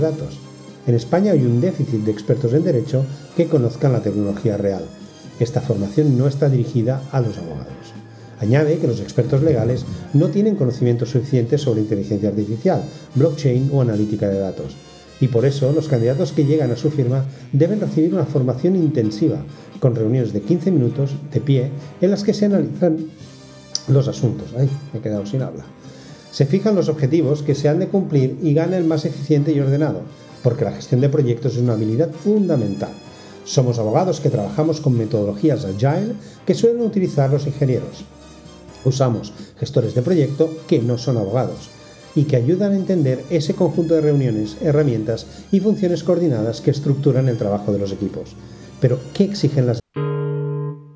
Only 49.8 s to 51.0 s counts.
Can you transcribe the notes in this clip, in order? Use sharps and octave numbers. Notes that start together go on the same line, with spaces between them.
D3 G#4 A#4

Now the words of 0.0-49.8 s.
datos. En España hay un déficit de expertos en derecho que conozcan la tecnología real. Esta formación no está dirigida a los abogados. Añade que los expertos legales no tienen conocimiento suficiente sobre inteligencia artificial, blockchain o analítica de datos. y por eso los candidatos que llegan a su firma deben recibir una formación intensiva, con reuniones de 15 minutos de pie en las que se analizan los asuntos. Ay, me he quedado sin habla. Se fijan los objetivos que se han de cumplir y gana el más eficiente y ordenado, porque la gestión de proyectos es una habilidad fundamental. Somos abogados que trabajamos con metodologías agile que suelen utilizar los ingenieros. Usamos gestores de proyecto que no son abogados y que ayudan a entender ese conjunto de reuniones, herramientas y funciones coordinadas que estructuran el trabajo de los equipos. Pero, ¿qué exigen las